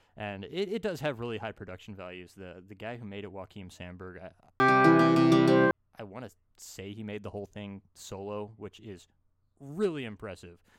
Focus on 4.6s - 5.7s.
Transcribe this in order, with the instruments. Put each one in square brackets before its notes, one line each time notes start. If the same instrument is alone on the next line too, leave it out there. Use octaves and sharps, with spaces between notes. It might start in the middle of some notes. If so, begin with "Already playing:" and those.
Already playing: [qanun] C3 [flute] G4
[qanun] G3
E3
C3
C3
G3
[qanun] G3 [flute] C5